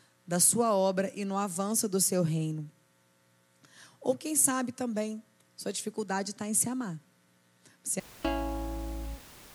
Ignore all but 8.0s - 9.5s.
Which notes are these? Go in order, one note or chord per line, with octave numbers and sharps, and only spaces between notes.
A1 C#4 E4 F5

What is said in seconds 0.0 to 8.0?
da sua obra e no avanço do seu reino. Ou quem sabe também, sua dificuldade está em se amar. Você